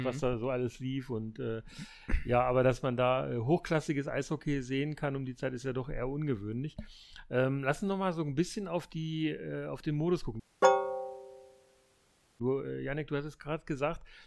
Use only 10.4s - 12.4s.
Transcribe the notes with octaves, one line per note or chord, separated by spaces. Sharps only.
G4 C5 C#5 G5 A#5 D#6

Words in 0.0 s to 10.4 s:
was da so alles lief und äh, ja, aber dass man da äh, hochklassiges Eishockey sehen kann um die Zeit ist ja doch eher ungewöhnlich. Ähm, lass uns noch mal so ein bisschen auf die auf den Modus gucken.